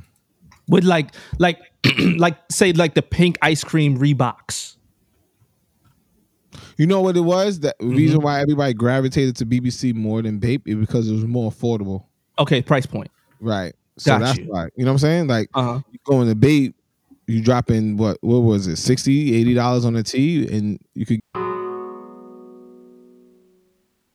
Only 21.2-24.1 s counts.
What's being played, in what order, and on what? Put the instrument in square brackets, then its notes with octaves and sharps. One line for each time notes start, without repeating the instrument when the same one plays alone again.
[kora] F#3 G#3 B3 F#4